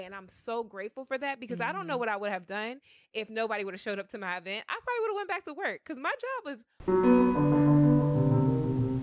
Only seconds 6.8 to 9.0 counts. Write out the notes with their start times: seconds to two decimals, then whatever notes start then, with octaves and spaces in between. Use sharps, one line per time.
6.88 F#3
7.04 B3
7.20 B3
7.35 D3
7.52 D3
7.68 D3
7.83 B3
7.99 D3
8.15 C3
8.31 C3
8.47 D#3
8.64 C3
8.79 C3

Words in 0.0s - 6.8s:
And I'm so grateful for that because mm-hmm. I don't know mm-hmm. what I would have done if nobody would have showed up to my event. I probably would have went back to work because my job was